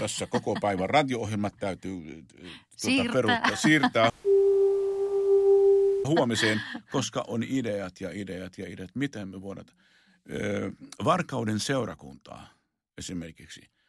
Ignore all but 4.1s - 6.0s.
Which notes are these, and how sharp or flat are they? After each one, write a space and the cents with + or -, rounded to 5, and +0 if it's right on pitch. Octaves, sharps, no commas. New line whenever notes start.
G4 +10